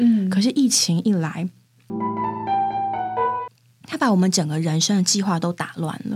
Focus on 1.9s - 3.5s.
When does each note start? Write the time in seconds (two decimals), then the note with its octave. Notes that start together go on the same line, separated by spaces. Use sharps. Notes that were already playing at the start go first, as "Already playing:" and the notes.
Already playing: A2 E3 G3
2.00 B5
2.17 B5
2.24 A5
2.47 G5
2.71 G5
2.93 F#5
3.17 B4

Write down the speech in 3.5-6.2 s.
他把我们整个人生的计划都打乱了。